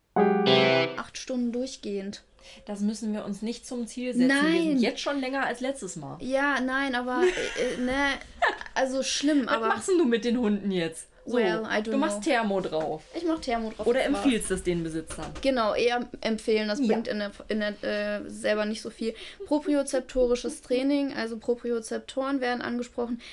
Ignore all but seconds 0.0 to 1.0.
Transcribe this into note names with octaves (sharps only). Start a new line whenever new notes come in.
F#3 G#3 G4 G#4 F#5
C3 E3